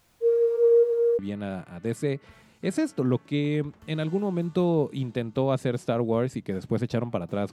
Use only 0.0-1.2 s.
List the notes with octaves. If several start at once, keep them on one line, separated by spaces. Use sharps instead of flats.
A#4
A#4
A#4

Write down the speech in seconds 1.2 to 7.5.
bien a DC, es esto, lo que en algún momento intentó hacer Star Wars y que después echaron para atrás